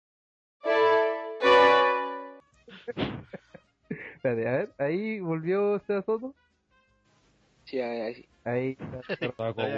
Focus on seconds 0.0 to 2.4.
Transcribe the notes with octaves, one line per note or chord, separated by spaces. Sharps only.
E4 A4 D5
C#4 F#4 B4 D5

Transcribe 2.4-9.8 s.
Espérate, a ver, ahí volvió Seba Soto. Sí, ahí, Ahí.